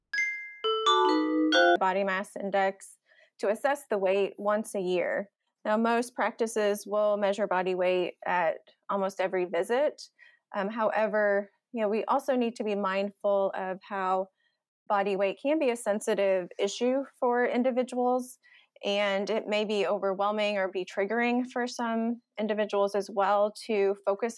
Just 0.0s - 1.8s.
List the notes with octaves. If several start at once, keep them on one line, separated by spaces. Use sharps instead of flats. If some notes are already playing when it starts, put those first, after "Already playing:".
G#6 C7
A4
F#4 A5 B5 D6
D#4 B4
F4 C5 F5 G5 F#6